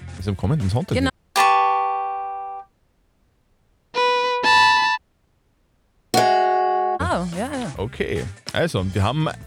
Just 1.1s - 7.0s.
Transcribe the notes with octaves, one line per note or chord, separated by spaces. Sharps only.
G4 B4 A5 C#6
B4
A5 B5
G#3 F#4